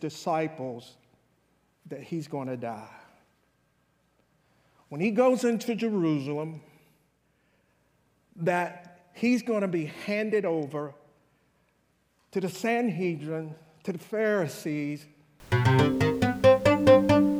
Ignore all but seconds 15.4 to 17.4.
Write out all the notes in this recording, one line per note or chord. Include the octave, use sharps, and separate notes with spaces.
B2
C3
D3
D#3
B3
C4
D4
C4
D4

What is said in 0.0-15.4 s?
disciples that he's going to die. When he goes into Jerusalem, that he's going to be handed over to the Sanhedrin, to the Pharisees,